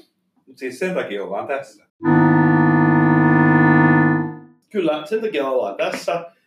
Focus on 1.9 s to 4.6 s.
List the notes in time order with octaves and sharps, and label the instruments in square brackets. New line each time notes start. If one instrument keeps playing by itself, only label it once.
[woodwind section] G#2 D#3 A#3 B3 D4 E4